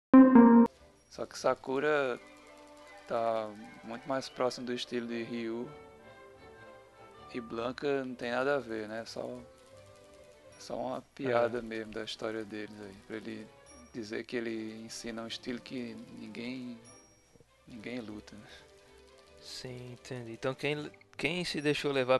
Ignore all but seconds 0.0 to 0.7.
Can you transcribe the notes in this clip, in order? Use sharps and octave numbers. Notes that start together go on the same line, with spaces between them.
C4
A#3